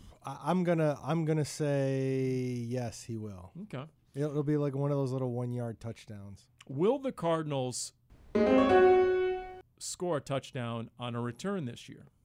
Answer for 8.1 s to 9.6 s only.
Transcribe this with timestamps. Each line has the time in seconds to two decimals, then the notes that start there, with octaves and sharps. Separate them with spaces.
8.35 G#3
8.46 C4
8.58 C#5
8.69 F#4